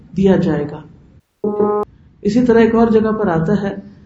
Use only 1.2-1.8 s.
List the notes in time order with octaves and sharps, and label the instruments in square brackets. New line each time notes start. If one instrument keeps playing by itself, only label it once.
[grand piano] G#3
G#3